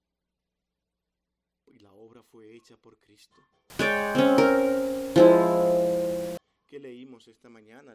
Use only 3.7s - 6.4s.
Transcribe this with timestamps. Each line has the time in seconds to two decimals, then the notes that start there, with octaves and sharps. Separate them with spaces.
3.79 G#3 C#5 D5 G5
4.15 C4 C#4
4.38 A#4
5.16 F3 G#3 E4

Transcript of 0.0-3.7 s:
Y la obra fue hecha por Cristo.